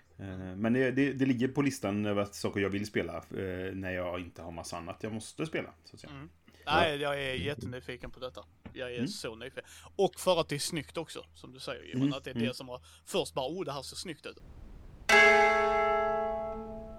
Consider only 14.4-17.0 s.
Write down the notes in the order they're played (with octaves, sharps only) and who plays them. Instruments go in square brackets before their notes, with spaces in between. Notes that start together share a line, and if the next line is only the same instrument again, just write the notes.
[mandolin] A3 G#4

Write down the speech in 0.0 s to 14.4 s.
Eh, Men det, det, det ligger på listan över saker jag vill spela eh, när jag inte har massa annat jag måste spela. Så att säga. Mm. Nej, jag är jättenyfiken på detta. Jag är så nyfiken. Och för att det är snyggt också, som du säger Johan. Att det är det som har först bara, oh det här ser snyggt ut.